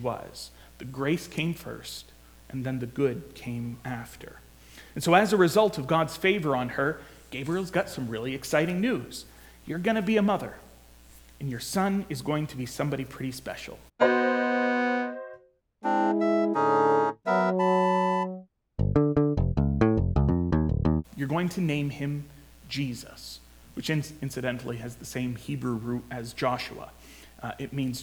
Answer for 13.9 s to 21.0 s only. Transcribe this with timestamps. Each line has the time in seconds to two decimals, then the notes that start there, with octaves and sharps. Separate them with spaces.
14.01 B3 F#4 C5 D#5
15.84 G#3 C4 D4 E4
16.21 E5
16.55 A2 D3 C#4 D#4 G#4 A4
17.26 F#3 B3 A#4 E5
17.59 A5 B5
18.79 G1
18.96 D3
19.17 D3
19.37 F1
19.57 C#2
19.81 A2
19.97 F1
20.16 C#2
20.29 F2
20.52 D#2
20.69 D1
20.85 D#2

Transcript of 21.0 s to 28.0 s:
You're going to name him Jesus which incidentally has the same Hebrew root as Joshua. Uh, it means